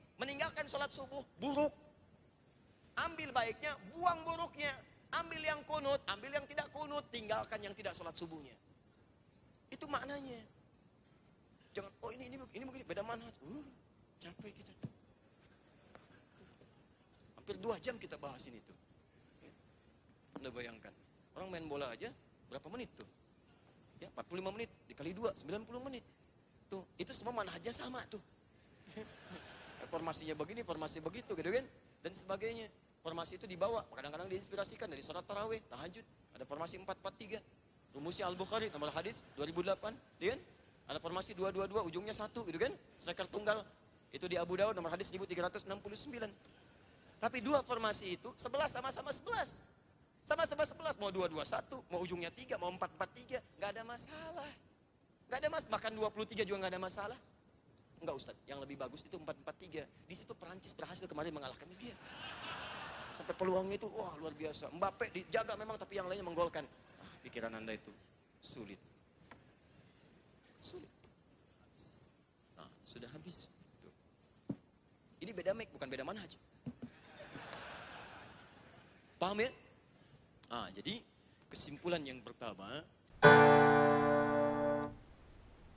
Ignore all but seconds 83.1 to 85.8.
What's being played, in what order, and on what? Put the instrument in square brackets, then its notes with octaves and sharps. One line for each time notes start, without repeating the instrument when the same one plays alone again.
[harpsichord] A#2 D3 B4 G5